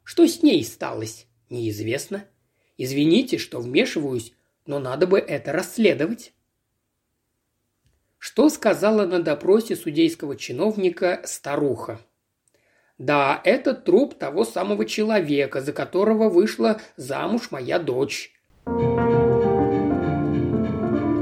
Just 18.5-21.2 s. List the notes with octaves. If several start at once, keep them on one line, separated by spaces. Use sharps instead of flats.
F2 A#3
C3
E2 A#3
C3 A#3
G3 A#3
A2 G4
G3 D4
A2
F2 F4
D3
F2
C3
A3
A2
A3 F4
D4
E4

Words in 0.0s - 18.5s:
Что с ней сталось? Неизвестно. Извините, что вмешиваюсь, но надо бы это расследовать. Что сказала на допросе судейского чиновника старуха? Да, это труп того самого человека, за которого вышла замуж моя дочь.